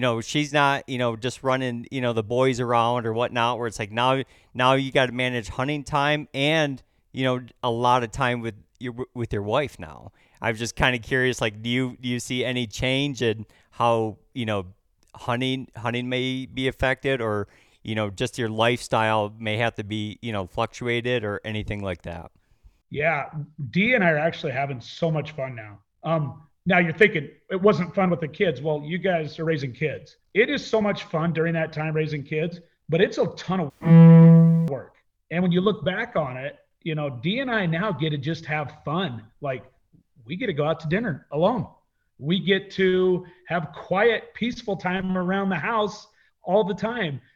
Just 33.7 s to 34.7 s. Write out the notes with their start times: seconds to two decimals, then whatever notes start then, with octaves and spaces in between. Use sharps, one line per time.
33.84 E3